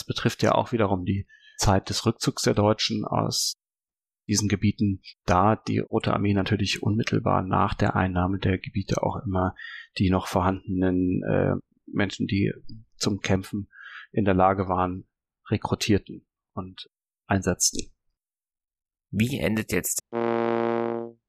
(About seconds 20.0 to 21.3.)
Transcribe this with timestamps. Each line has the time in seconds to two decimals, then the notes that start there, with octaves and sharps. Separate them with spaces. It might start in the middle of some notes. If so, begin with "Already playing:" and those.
20.14 A#2